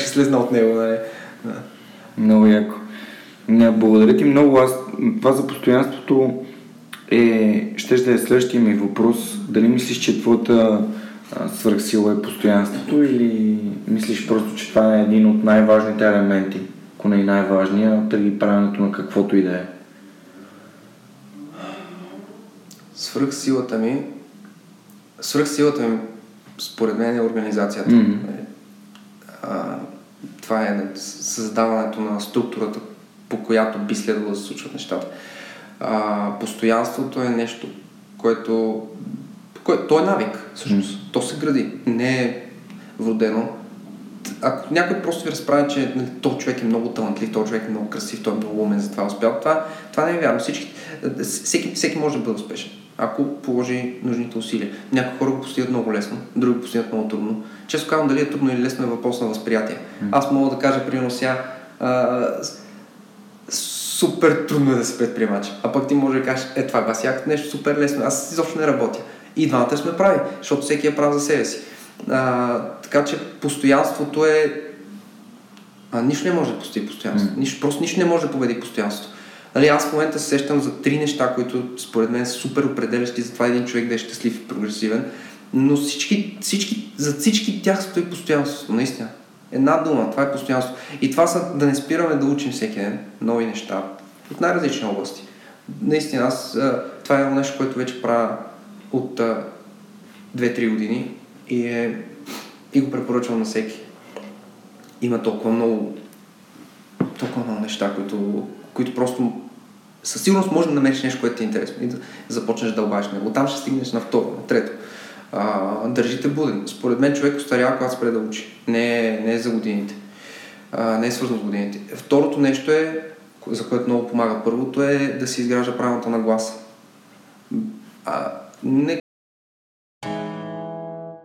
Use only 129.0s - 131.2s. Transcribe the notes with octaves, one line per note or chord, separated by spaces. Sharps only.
A2 E3 G#3 D#4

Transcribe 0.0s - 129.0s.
ще слезна от него, нали. Да. Много яко. Не, благодаря ти много. Аз, това за постоянството е, ще да е следващия ми въпрос. Дали мислиш, че твоята свърхсила е постоянството или мислиш просто, че това е един от най-важните елементи, ако не и най-важния, тъй правенето на каквото и да е? Свръхсилата ми свръхсилата ми според мен е организацията. Mm-hmm. А, това е създаването на структурата, по която би следвало да се случват нещата. А, постоянството е нещо, което, което то е навик, всъщност. Mm. То се гради, не е вродено. Ако някой просто ви разправя, че нали, този човек е много талантлив, този човек е много красив, той е много умен, затова е успял, това, това не е вярно. Всички, всеки, всеки може да бъде успешен, ако положи нужните усилия. Някои хора го постигат много лесно, други го постигат много трудно. Често казвам дали е трудно или лесно е въпрос на възприятие. Mm. Аз мога да кажа, примерно сега, а, супер трудно е да се предприемач. А пък ти може да кажеш, е това аз якът нещо супер лесно, аз изобщо не работя. И двамата сме прави, защото всеки е прав за себе си. А, така че постоянството е... А, нищо не може да постигне постоянство. Mm. Нищо, просто нищо не може да победи постоянството. Нали, аз в момента се сещам за три неща, които според мен са супер определящи за това един човек да е щастлив и прогресивен. Но всички, всички, за всички тях стои постоянството, наистина. Една дума, това е постоянство. И това са да не спираме да учим всеки ден нови неща от най-различни области. Наистина, аз това е нещо, което вече правя от 2-3 години и, е, и го препоръчвам на всеки. Има толкова много толкова много неща, които, които просто със сигурност може да намериш нещо, което ти е интересно и да започнеш да дълбаеш него. Там ще стигнеш на второ, на трето а, държите буден. Според мен човек остарява, когато спре да учи. Не не е за годините. А, не е свързано с годините. Второто нещо е, за което много помага. Първото е да се изгражда правилната нагласа. А, не